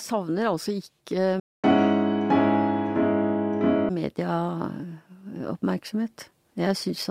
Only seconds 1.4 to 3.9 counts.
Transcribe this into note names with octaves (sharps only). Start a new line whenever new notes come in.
G#2 G#3 C#4 E4 F#5
G#2 G#3 C#4 E4 G#5
G#2 G#3 C#4 E4
G#2 G#3 C#4 E4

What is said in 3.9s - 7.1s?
medieoppmerksomhet. Jeg syns